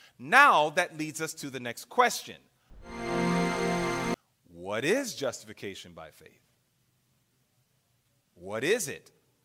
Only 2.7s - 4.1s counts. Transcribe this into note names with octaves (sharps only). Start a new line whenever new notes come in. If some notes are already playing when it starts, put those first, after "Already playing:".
C3 F3 A#3 C7